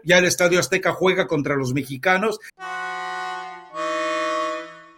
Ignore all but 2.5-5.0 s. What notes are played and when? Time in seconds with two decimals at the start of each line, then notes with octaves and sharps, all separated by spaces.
2.60 F3 F#4
3.73 E3 D#4 C#6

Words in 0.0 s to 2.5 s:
Ya el Estadio Azteca juega contra los mexicanos.